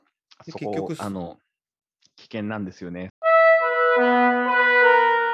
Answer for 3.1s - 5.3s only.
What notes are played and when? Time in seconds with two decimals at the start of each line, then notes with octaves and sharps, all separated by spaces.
3.24 E5
3.63 B4
3.97 B3
4.47 B4
4.83 A#4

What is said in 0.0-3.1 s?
あでそこ結局あの、危険なんですよね。